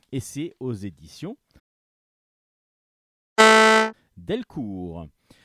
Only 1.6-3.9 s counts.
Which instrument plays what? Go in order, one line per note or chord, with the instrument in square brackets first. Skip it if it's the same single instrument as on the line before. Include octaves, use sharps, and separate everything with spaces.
[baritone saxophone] A3